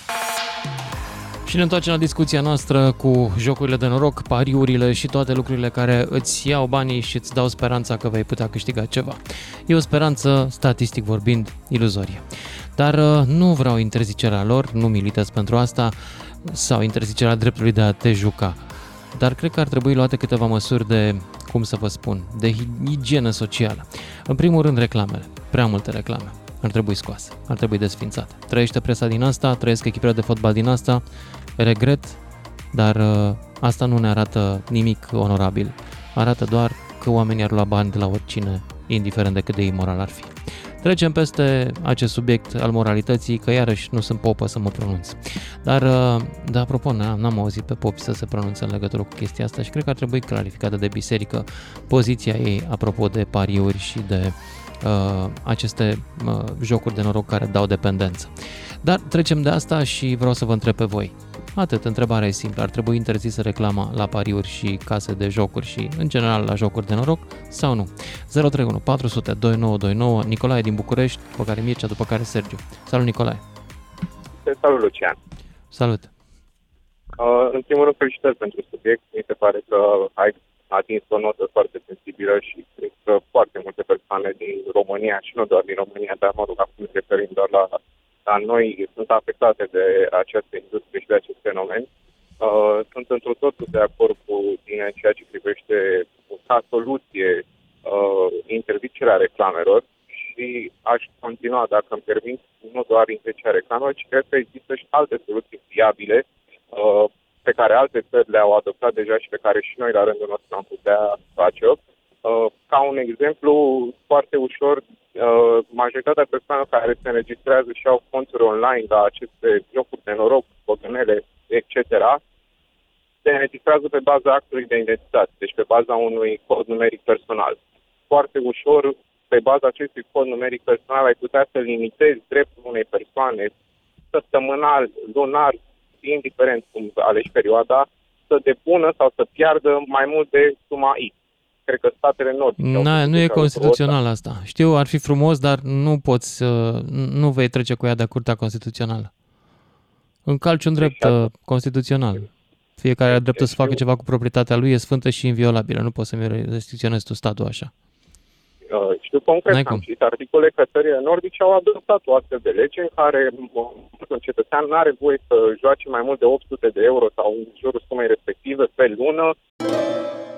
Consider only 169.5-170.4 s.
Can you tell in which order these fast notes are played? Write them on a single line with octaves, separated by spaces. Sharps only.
E4 C5 C#4 D#5 D5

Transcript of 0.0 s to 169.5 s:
Și ne întoarcem la discuția noastră cu jocurile de noroc, pariurile și toate lucrurile care îți iau banii și îți dau speranța că vei putea câștiga ceva. E o speranță, statistic vorbind, iluzorie. Dar uh, nu vreau interzicerea lor, nu militez pentru asta, sau interzicerea dreptului de a te juca. Dar cred că ar trebui luate câteva măsuri de, cum să vă spun, de hi- igienă socială. În primul rând reclamele, prea multe reclame. Ar trebui scoase, ar trebui desfințate. Trăiește presa din asta, trăiesc echipele de fotbal din asta, regret, dar uh, asta nu ne arată nimic onorabil. Arată doar că oamenii ar lua bani de la oricine, indiferent de cât de imoral ar fi. Trecem peste acest subiect al moralității, că iarăși nu sunt popă să mă pronunț. Dar, uh, de apropo, n-am, n-am auzit pe popi să se pronunțe în legătură cu chestia asta și cred că ar trebui clarificată de biserică poziția ei apropo de pariuri și de uh, aceste uh, jocuri de noroc care dau dependență. Dar trecem de asta și vreau să vă întreb pe voi. Atât, întrebarea e simplă. Ar trebui interzisă reclama la pariuri și case de jocuri și, în general, la jocuri de noroc sau nu? 031 400 2929 Nicolae din București, după care Mircea, după care Sergiu. Salut, Nicolae! Salut, Lucian. Salut! Uh, în primul rând, felicitări pentru subiect. Mi se pare că ai atins o notă foarte sensibilă și cred că foarte multe persoane din România și nu doar din România, dar mă rog, acum ne referim doar la, la noi, sunt afectate de această industrie și de acest fenomen. Uh, sunt într totul de acord cu tine în ceea ce privește ca soluție uh, interzicerea reclamelor și aș continua, dacă îmi permit, nu doar interzicerea reclamelor, ci cred că există și alte soluții viabile uh, pe care alte țări le-au adoptat deja și pe care și noi la rândul nostru am putea face-o. Uh, ca un exemplu foarte ușor, uh, majoritatea persoanelor care se înregistrează și au conturi online la aceste jocuri de noroc, păcănele, etc., se înregistrează pe baza actului de identitate, deci pe baza unui cod numeric personal. Foarte ușor, pe baza acestui cod numeric personal, ai putea să limitezi dreptul unei persoane săptămânal, lunar, indiferent cum alegi perioada, să depună sau să piardă mai mult de suma X. Cred că statele nordice... au Na, făcut nu e deja constituțional asta. Știu, ar fi frumos, dar nu poți să... Nu vei trece cu ea de curtea constituțională. Încalci un drept uh, constituțional. Fiecare are dreptul să facă ceva cu proprietatea lui, e sfântă și inviolabilă. Nu poți să-mi restricționezi tu statul așa. Uh, știu concret, N-ai am cum. citit articole că țările nordice au adoptat o astfel de lege în care uh, un cetățean nu are voie să joace mai mult de 800 de euro sau în jurul sumei respective pe lună